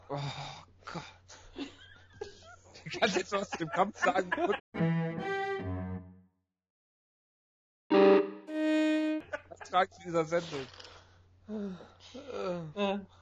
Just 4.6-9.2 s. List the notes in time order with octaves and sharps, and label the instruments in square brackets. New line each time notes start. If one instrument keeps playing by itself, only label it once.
[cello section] E3
G4
F#2
[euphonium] G3 [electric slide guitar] D#4 G4 G#4
[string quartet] D#4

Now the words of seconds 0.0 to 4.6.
Oh Gott. Ich kann jetzt was zu dem Kampf sagen.